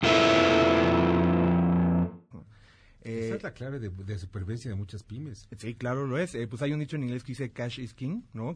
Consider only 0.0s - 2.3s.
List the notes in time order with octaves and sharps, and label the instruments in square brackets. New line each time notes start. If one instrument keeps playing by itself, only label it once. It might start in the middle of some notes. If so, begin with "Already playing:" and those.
[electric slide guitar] F2 F3 A#3 E4 A4 B4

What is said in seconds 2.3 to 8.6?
¿no? Eh, Esa es la clave de, de supervivencia de muchas pymes. Sí, claro lo es. Eh, pues hay un dicho en inglés que dice cash is king, ¿no?